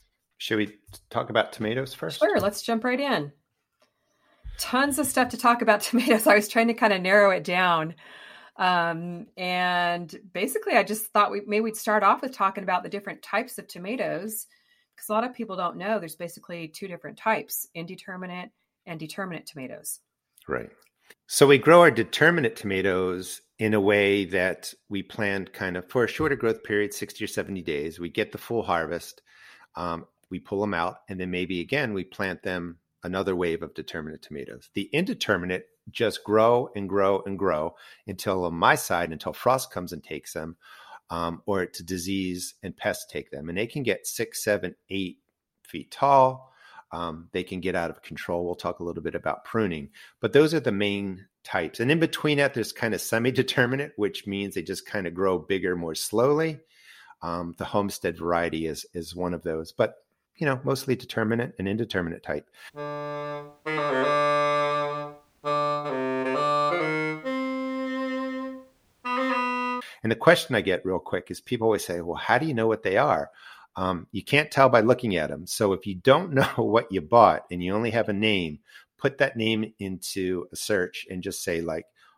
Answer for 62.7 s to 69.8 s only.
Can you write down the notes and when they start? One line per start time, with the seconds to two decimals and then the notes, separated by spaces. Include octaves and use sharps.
62.76 D3
63.66 D#3
63.78 D3
63.91 C3
64.03 D3
65.45 D3
65.85 D3
65.90 C3
66.25 C3
66.35 D3
66.71 F3
66.80 D#3
67.25 C4
69.05 B3
69.18 C4
69.31 B3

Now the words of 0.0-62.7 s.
Should we talk about tomatoes first? Sure, let's jump right in. Tons of stuff to talk about tomatoes. I was trying to kind of narrow it down. Um, and basically, I just thought we maybe we'd start off with talking about the different types of tomatoes because a lot of people don't know there's basically two different types indeterminate and determinate tomatoes. Right. So we grow our determinate tomatoes in a way that we planned kind of for a shorter growth period, 60 or 70 days. We get the full harvest, um, we pull them out, and then maybe again we plant them another wave of determinate tomatoes. The indeterminate just grow and grow and grow until on my side, until frost comes and takes them, um, or it's disease and pests take them. And they can get six, seven, eight feet tall. Um, they can get out of control. We'll talk a little bit about pruning, but those are the main types. And in between that, there's kind of semi determinate, which means they just kind of grow bigger more slowly. Um, the homestead variety is is one of those, but you know, mostly determinate and indeterminate type.